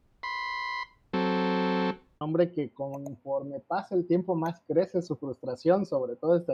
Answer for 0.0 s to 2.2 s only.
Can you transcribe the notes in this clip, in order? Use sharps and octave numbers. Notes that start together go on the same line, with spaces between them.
B5 C6
F#3 C4 A4